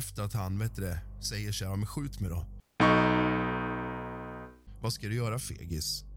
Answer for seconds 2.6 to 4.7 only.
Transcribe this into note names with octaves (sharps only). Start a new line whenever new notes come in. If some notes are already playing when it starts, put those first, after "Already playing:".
B1 D#4 C#6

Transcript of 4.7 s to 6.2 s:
Vad ska du göra fegis?